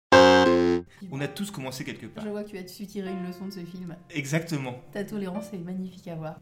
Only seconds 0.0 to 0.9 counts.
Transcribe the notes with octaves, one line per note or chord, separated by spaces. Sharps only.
F#2 C5
F2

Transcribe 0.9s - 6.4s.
On a tous commencé quelque part. Je vois que tu as su tirer une leçon de ce film. Exactement. Ta tolérance est magnifique à voir.